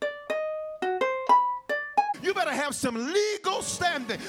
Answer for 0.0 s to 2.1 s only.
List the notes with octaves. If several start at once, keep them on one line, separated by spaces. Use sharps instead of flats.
D5
D#5
F#4
C5
B5
D5
G#5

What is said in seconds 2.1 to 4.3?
You better have some legal standing.